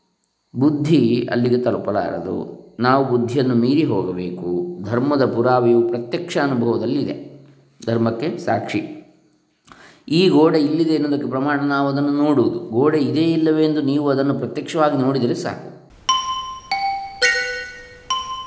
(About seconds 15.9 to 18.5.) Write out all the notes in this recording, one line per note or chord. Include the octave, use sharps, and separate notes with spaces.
C6
G5
B4 F#6 A#6 B6 C#7 F7
C6